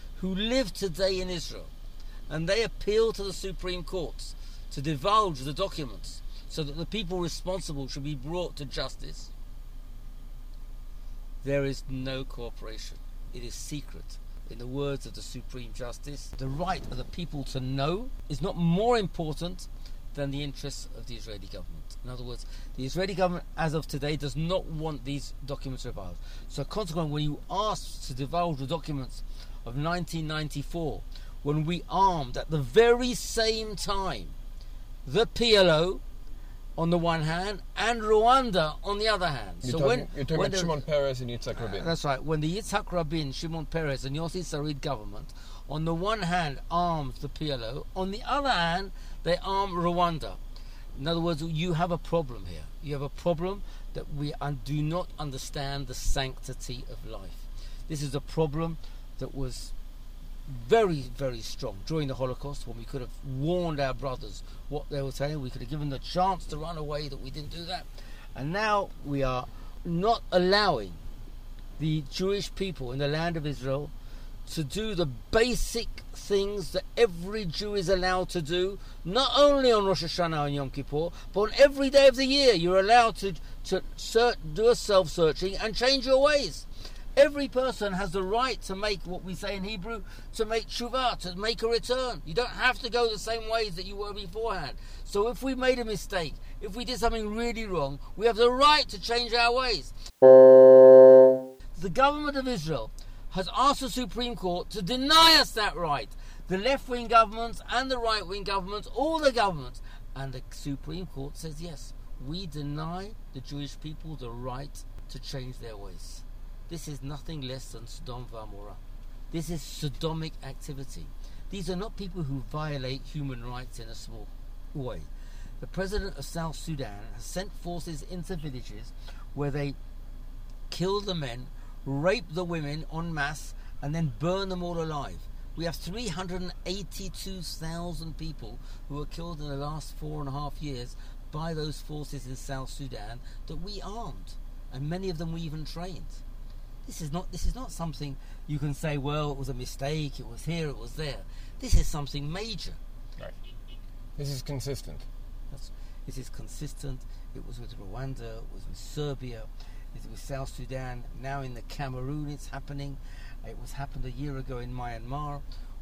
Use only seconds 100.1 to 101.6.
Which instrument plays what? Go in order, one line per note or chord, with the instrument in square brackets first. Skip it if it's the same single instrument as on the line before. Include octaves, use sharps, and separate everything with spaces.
[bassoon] C3